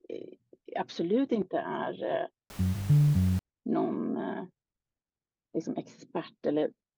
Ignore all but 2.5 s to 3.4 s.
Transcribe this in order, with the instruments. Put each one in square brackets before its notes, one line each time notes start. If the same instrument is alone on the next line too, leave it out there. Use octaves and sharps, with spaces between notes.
[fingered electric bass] F#2
G1
D3
F#2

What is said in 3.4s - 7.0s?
någon eh, liksom expert eller